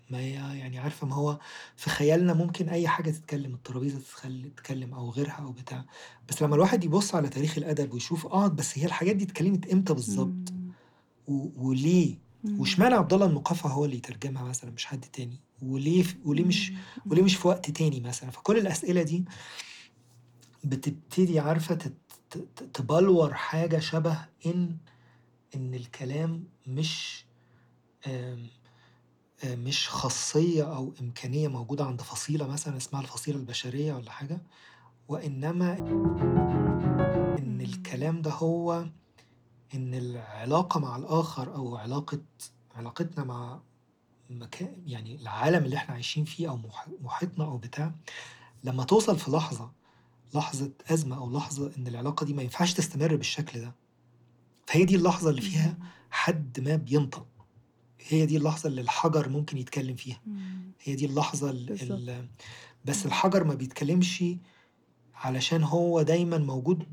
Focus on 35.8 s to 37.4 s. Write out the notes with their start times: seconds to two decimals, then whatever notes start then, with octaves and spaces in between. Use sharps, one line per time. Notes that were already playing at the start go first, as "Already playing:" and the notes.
Already playing: A1
35.89 A2 E3 G3
36.05 F2
36.21 C3 F3 G#3
36.36 F2 F#5
36.52 C3 D#3 G#3
36.67 F2
36.83 C3 D#3 F#3
36.98 G#1 C#5
37.15 D3 F3